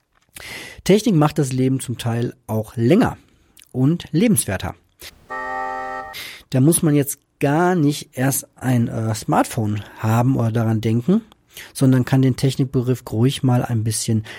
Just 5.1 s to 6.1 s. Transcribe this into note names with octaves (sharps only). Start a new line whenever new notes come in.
C4 G4 A4 D#5